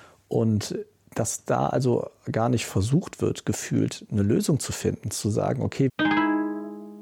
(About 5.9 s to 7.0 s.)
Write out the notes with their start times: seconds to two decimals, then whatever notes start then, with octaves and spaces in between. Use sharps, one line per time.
5.99 D#4
6.05 G#3
6.11 G#4
6.17 E4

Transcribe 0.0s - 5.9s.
Und dass da also gar nicht versucht wird, gefühlt eine Lösung zu finden, zu sagen, okay,